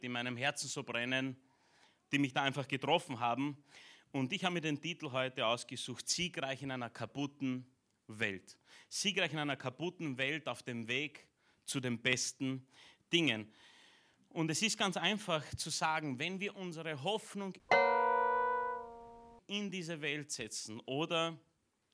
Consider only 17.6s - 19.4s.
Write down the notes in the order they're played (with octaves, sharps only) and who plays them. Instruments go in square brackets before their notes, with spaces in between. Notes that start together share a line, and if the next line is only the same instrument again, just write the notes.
[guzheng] A#3 [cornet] B4 [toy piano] C#5 F#5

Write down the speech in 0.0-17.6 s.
die meinem Herzen so brennen, die mich da einfach getroffen haben, und ich habe mir den Titel heute ausgesucht, Siegreich in einer kaputten Welt. Siegreich in einer kaputten Welt auf dem Weg zu den besten Dingen. Und es ist ganz einfach zu sagen, wenn wir unsere Hoffnung